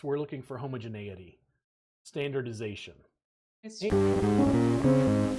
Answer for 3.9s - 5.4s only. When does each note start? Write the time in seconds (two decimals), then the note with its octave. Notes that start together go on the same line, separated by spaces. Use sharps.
3.92 G2 G4
4.16 G2
4.22 G#2
4.38 C#4
4.46 G#2
4.53 A#2
4.84 C#3 C4
5.07 G#2